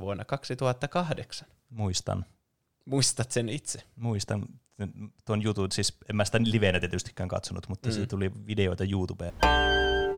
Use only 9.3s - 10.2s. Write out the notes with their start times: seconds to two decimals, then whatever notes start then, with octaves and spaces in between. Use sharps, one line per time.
9.43 B1 D3 G3 G6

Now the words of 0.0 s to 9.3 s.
vuonna 2008. Muistan. Muistat sen itse? Muistan tuon jutun, siis en mä sitä livenä tietystikään katsonut, mutta mm. se tuli videoita YouTubeen